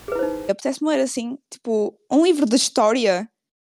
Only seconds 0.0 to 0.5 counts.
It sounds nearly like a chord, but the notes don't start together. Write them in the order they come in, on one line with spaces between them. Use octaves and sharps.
G#4 B4 E4 C5 D#4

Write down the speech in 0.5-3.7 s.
apetece-me ler assim, tipo, um livro de história.